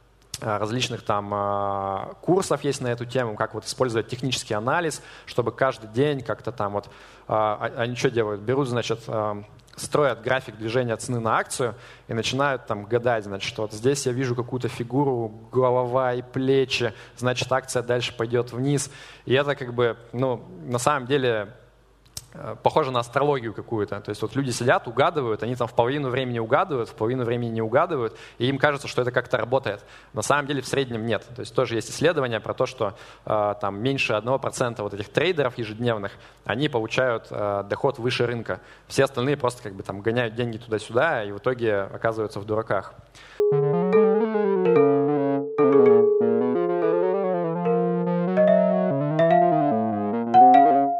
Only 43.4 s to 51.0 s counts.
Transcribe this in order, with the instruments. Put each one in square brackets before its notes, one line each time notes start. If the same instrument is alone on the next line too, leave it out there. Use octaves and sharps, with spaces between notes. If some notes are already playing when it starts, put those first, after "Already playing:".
Already playing: [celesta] G#4
[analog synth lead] D3
D3
F3
F#3
[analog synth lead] G#3 [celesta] A4
[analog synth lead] G3
G#3
A#3
A3
G#3
G3
F#3
[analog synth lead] F3 [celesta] A#4
[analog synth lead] C#3 [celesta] A4
[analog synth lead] D3
C#3
[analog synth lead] D3 [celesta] A4
[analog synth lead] C3
[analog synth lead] C#3 [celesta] G#4
[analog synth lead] B2
[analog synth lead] A#2 [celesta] G#4
[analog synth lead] A#2
B2
F3
F3
[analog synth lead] E3 [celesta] A4
[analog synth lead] F3
F#3
G3
F#3
F3
E3
F3
[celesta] A#4
[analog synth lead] F3
F#3
[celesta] D#5
[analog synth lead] F#3 [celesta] E5
[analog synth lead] C#3
D3
D#3
[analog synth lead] E3 [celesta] E5
[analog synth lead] F3 [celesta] F5
[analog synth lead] F3
D#3
D3
A2
G#2
A#2
A#2
[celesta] F#5
[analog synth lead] C3
[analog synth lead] C#3 [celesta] F5
[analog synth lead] D#3
C3
C#3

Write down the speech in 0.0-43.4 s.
различных там курсов есть на эту тему, как вот использовать технический анализ, чтобы каждый день как-то там вот, они что делают, берут, значит, строят график движения цены на акцию и начинают там гадать, значит, вот здесь я вижу какую-то фигуру, голова и плечи, значит, акция дальше пойдет вниз. И это как бы, ну, на самом деле Э, похоже на астрологию какую-то. То есть вот люди сидят, угадывают, они там в половину времени угадывают, в половину времени не угадывают, и им кажется, что это как-то работает. На самом деле в среднем нет. То есть тоже есть исследования про то, что э, там меньше 1% вот этих трейдеров ежедневных, они получают э, доход выше рынка. Все остальные просто как бы там гоняют деньги туда-сюда и в итоге оказываются в дураках.